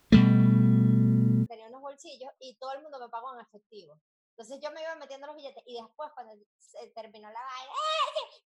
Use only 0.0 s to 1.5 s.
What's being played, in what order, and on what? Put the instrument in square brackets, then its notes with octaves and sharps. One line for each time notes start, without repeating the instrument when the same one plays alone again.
[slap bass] B2 G3 A3